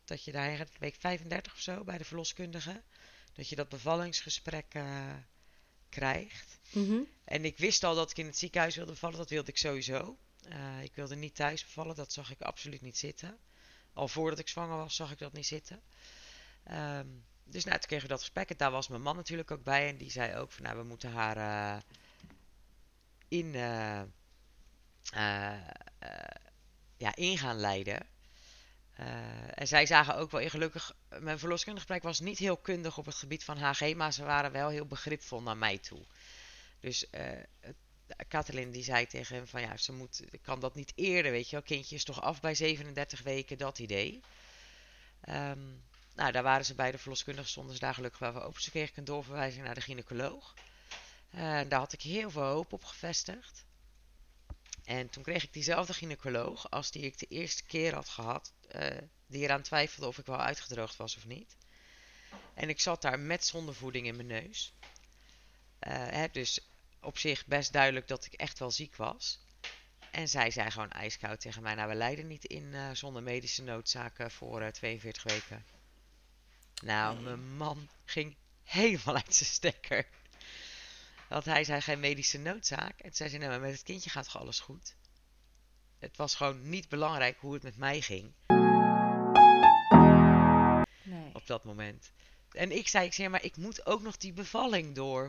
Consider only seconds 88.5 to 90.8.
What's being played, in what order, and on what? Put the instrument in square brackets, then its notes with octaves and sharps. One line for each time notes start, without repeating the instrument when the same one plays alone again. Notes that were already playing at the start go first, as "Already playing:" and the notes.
Already playing: [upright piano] B2 F#3 A3 G#5
G#5
A5
E2 B2 G#3 A#5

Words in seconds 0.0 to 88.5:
Dat je daar week 35 of zo bij de verloskundige. Dat je dat bevallingsgesprek uh, krijgt. Mhm. En ik wist al dat ik in het ziekenhuis wilde bevallen. Dat wilde ik sowieso. Uh, ik wilde niet thuis bevallen. Dat zag ik absoluut niet zitten. Al voordat ik zwanger was, zag ik dat niet zitten. Um, dus nou, toen kregen we dat gesprek. En daar was mijn man natuurlijk ook bij. En die zei ook van, nou, we moeten haar uh, in, uh, ja, in gaan leiden. Uh, en zij zagen ook wel in gelukkig, mijn verloskundige gesprek was niet heel kundig op het gebied van HG, maar ze waren wel heel begripvol naar mij toe. Dus uh, Kathleen die zei tegen hem van ja, ze moet, kan dat niet eerder, weet je wel, kindje is toch af bij 37 weken, dat idee. Um, nou, daar waren ze bij de verloskundige, stonden daar gelukkig wel voor open. Ze kreeg een doorverwijzing naar de gynaecoloog. Uh, daar had ik heel veel hoop op gevestigd. En toen kreeg ik diezelfde gynaecoloog als die ik de eerste keer had gehad, uh, die eraan twijfelde of ik wel uitgedroogd was of niet. En ik zat daar met zondevoeding in mijn neus. Uh, hè, dus op zich best duidelijk dat ik echt wel ziek was. En zij zei gewoon ijskoud tegen mij: Nou, we lijden niet in uh, zonder medische noodzaken voor 42 weken. Nou, mijn man ging helemaal uit zijn stekker. Want hij zei geen medische noodzaak. En zei ze, nou, maar met het kindje gaat toch alles goed? Het was gewoon niet belangrijk hoe het met mij ging